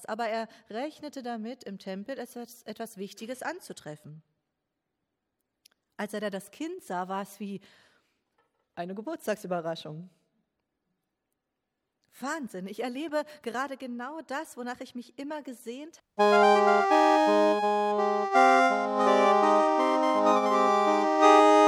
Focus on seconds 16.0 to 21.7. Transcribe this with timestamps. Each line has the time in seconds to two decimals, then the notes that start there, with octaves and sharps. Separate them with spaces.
16.19 G#3 G#5
16.32 F5
16.42 G5
16.55 G4
16.67 F5
16.90 D#4 G#5
17.27 G#3
17.62 G#3
17.98 G4
18.34 C4 F5
18.70 G#3
18.99 D#5
19.06 G4 D5
19.42 D#4 D#5
19.78 C4 C6
20.02 C6
20.14 G#3
20.26 D#6
20.36 D6
20.45 C6
20.50 G4 D6
20.87 D#4
21.22 G#4 D#6